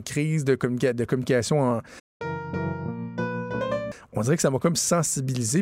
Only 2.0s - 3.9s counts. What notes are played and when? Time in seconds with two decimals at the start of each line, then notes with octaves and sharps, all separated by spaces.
2.21 F#2 C#3 E3 A#4
2.53 F#2 C#3 E3 A#4
2.86 A#2 F3 A#3
3.18 A#2 F3 A#3 B4
3.50 C2 A#2 F#3 A3 C#4 B4
3.61 C5
3.71 D5